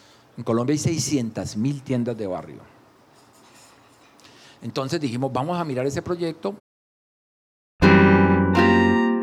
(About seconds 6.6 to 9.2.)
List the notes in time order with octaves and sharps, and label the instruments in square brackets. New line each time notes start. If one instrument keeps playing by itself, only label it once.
[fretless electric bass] F#2 [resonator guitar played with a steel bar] A#2 E3 C4 [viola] G3
[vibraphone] A#3 [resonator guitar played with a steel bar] C4 F4 G4 [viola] A#5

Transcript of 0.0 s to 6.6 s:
En Colombia hay 600 mil tiendas de barrio. Entonces dijimos, vamos a mirar ese proyecto.